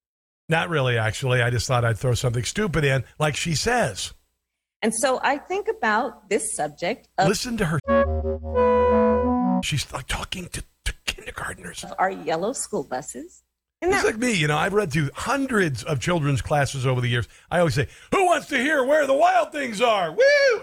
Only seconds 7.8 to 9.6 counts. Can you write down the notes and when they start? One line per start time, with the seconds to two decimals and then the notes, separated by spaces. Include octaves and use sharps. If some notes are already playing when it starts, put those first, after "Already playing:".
7.87 D#2 C#5
8.04 D#2
8.22 D#2
8.37 D#2
8.54 A3 B4
8.70 D#2
8.87 A3
9.04 D#2
9.21 B3
9.38 F#3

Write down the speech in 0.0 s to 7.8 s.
Not really, actually. I just thought I'd throw something stupid in, like she says. And so I think about this subject of, Listen to her.